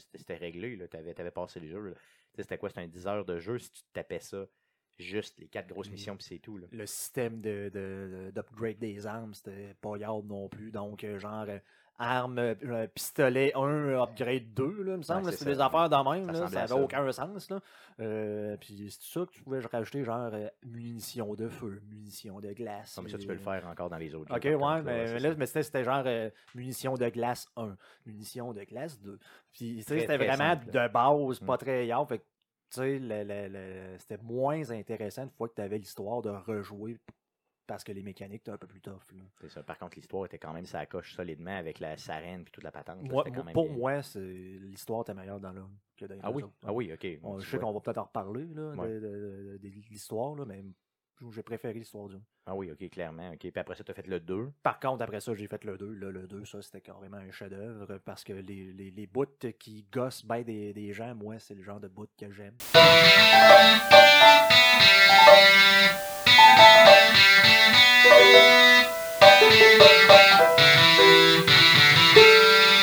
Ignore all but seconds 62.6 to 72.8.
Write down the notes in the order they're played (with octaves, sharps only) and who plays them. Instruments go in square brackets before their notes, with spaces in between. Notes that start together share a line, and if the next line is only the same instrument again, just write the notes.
[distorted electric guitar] E3 [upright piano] B4 E5
[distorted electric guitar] D3
E3
G3
A3
[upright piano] G5
E5
D5 G5
[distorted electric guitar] D4 [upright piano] D5 G5
[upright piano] E5 A5
[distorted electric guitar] B3
G3
[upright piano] G5
A5
D5 G5
[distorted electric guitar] B3
[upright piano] A5
G5
[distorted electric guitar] B3 [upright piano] E5 A5
[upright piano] E5
[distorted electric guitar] A3 [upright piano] D5 G5
[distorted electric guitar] G3
A3
B3
[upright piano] B4
D5
G4 B4
B4 E5
[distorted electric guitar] B3 [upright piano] D5 G5
[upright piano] A4
[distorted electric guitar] A3
[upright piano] A4
[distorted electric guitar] G3 [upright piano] A4 D5
[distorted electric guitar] G3 [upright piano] D5 G5
[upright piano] G5
B4 E5
[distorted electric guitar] D3
E3
[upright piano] G4 B4
[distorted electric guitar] D3
E3
D3
E3
[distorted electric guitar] G3 [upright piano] A4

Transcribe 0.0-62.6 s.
c'était réglé. Tu avais, passé le jeu. C'était quoi? C'était un 10 heures de jeu si tu tapais ça, juste les quatre grosses Mm. missions, puis c'est tout. Là. Le système de, de- d'upgrade des armes, c'était pas yable non plus. Donc, euh, genre, euh, arme, euh, pistolet 1, upgrade 2, là, il me semble. Ouais, c'est des affaires de même. Ça là, ressemblait ça à avait ça. aucun sens. Là. Euh, puis c'est ça que tu pouvais rajouter, genre, euh, munitions de feu, munitions de glace. Non, mais ça, tu peux le faire encore dans les autres. Ok, ouais, contre, mais, là, mais c'était, genre euh, munitions de glace 1, munitions de glace 2. Puis, tu sais, Très, c'était vraiment simple, de base, pas Mm. très yard. Fait tu c'était moins intéressant une fois que tu avais l'histoire de rejouer parce que les mécaniques étaient un peu plus tough. là. C'est ça. Par contre, l'histoire était quand même sa coche solidement avec la sarène puis toute la patente. Moi, quand même pour bien. moi, c'est, l'histoire était meilleure dans l'homme que dans les Ah oui, autres. ah oui, ok. On- je sais qu'on va peut-être en reparler là, Ouais. de, de- de- de l'histoire, là, mais j'ai préféré l'histoire du Ah oui, ok, clairement. Ok. Puis après ça, tu as fait le 2. Par contre, après ça, j'ai fait le 2. Là, le 2, ça, c'était carrément un chef-d'œuvre parce que les, les, les bouts qui gossent bien des, des gens, moi, c'est le genre de bout que j'aime.